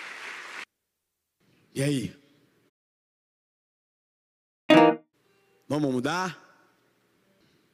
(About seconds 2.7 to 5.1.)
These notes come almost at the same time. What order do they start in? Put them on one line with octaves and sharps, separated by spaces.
D#4 E3 A#3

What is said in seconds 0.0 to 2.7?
E aí?